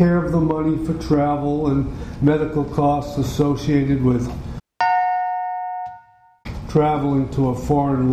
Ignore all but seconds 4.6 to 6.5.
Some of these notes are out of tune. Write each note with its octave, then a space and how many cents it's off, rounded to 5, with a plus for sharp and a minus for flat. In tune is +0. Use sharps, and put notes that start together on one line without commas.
F#5 -25 A#5 -30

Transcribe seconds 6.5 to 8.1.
traveling to a foreign